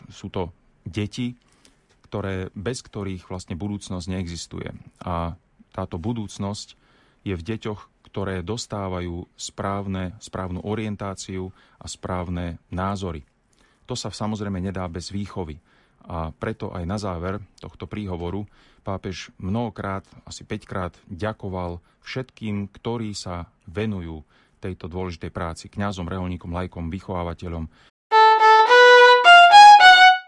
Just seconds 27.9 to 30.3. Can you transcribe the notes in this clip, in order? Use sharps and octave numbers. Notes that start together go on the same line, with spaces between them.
A4
A4
B4
F5
G#5
F#5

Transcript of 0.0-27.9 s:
Sú to deti, ktoré, bez ktorých vlastne budúcnosť neexistuje. A táto budúcnosť je v deťoch, ktoré dostávajú správne, správnu orientáciu a správne názory. To sa samozrejme nedá bez výchovy. A preto aj na záver tohto príhovoru pápež mnohokrát, asi 5 krát ďakoval všetkým, ktorí sa venujú tejto dôležitej práci, kňazom, reholníkom, lajkom, vychovávateľom,